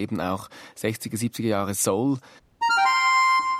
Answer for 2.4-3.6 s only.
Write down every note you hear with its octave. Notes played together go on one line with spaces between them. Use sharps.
A#5
F6
G5
C6